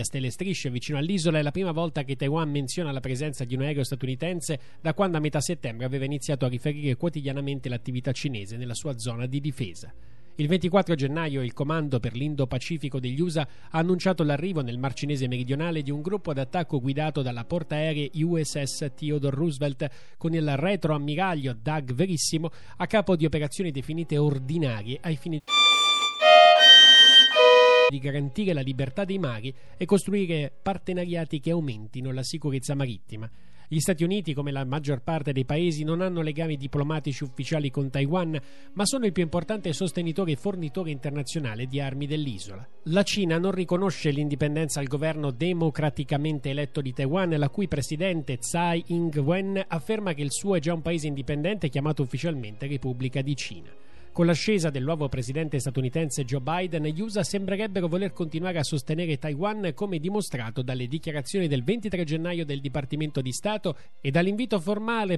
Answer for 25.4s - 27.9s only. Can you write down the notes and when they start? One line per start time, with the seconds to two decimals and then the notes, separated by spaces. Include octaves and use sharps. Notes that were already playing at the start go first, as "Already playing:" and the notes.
25.50 D6
26.21 D#5 F5
26.58 G6 A#6
27.33 B4 D#5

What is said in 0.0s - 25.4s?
stelle strisce vicino all'isola, è la prima volta che Taiwan menziona la presenza di un aereo statunitense da quando a metà settembre aveva iniziato a riferire quotidianamente l'attività cinese nella sua zona di difesa. Il 24 gennaio il Comando per l'Indo-Pacifico degli USA ha annunciato l'arrivo nel Mar Cinese meridionale di un gruppo d'attacco guidato dalla portaerei USS Theodore Roosevelt con il retroammiraglio Doug Verissimo a capo di operazioni definite ordinarie ai fini